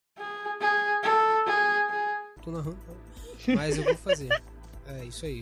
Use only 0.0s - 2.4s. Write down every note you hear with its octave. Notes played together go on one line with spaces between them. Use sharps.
G#4
G#4
A4
G#4
G#4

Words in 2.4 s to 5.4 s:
tô narrando. então. Mas eu vou fazer. É isso aí,